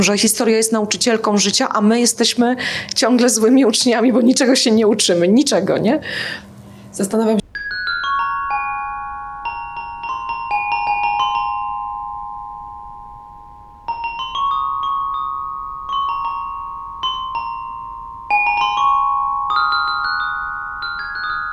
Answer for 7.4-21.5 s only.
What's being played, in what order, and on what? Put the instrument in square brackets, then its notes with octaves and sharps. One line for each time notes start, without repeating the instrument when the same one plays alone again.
[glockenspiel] G#6
F#6
F6
C#6
A#5
G#5
A#5
A#5
A#5
C6
A#5
G#5
A#5
G#5
A#5
C6
A#5
A#5
A#5
C6
C#6
D#6
C#6
D#6
C#6
C6
A#5
A#5
C6
A#5
G#5
A#5
A#5
C6
C#6
D#6
F6
F6
F6
F#6
D#6
F6
G#6
F#6
D#6
F6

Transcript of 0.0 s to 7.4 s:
że historia jest nauczycielką życia, a my jesteśmy ciągle złymi uczniami, bo niczego się nie uczymy. Niczego, nie? Zastanawiam